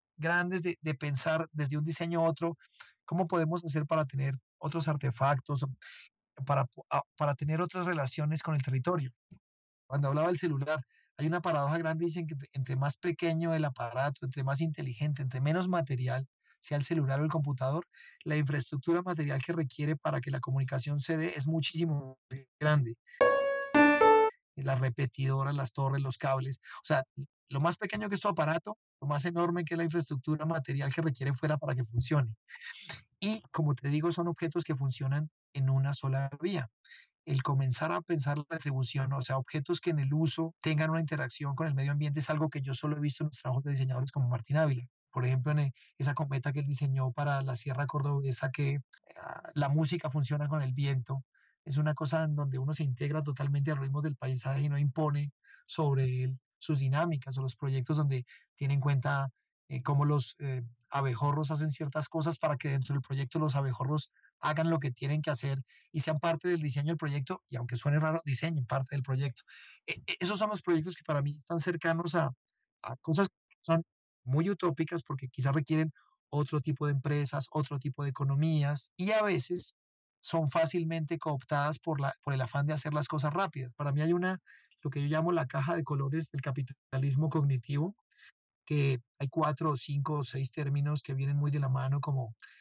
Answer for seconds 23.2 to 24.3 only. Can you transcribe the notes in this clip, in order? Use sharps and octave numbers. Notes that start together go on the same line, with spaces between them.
C#5
D4
A4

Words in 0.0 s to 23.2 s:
grandes de, pensar desde un diseño a otro, cómo podemos hacer para tener otros artefactos, para, para tener otras relaciones con el territorio. Cuando hablaba del celular, hay una paradoja grande, dicen que entre más pequeño el aparato, entre más inteligente, entre menos material sea el celular o el computador, la infraestructura material que requiere para que la comunicación se dé es muchísimo más grande.